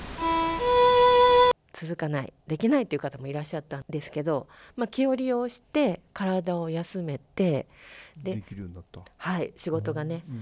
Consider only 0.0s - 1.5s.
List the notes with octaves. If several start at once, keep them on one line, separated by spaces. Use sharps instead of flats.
E4
B4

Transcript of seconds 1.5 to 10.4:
続かないできないっていう方もいらっしゃったんですけど、まあ、気を利用して体を休めてできるようになった。はい仕事がね、